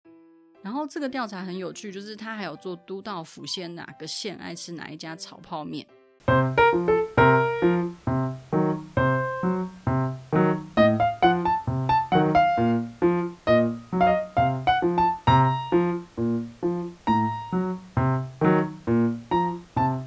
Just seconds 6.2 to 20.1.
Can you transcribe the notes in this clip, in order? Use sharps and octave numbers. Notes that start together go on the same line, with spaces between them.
C3 C5
A#4
F3
A4
C3 A#4
F3
C3
D#3 F#3
C3 C5
F#3
C3
D#3 F#3
A2 D#5
F5
F3 F#5
A5
C3
A5
D#3 F#3 F#5
F5
A#2
F3
A#2 D#5
F#3
F5
D#5
C3 F5
F#5
F3
A5
C3 A#5
F3
A#2
F3
A2 A#5
F#3
C3
D#3 F#3
A#2
F3 A#5
C3 A5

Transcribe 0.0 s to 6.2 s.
然后这个调查很有趣，就是他还有做都道府县哪个县爱吃哪一家炒泡面，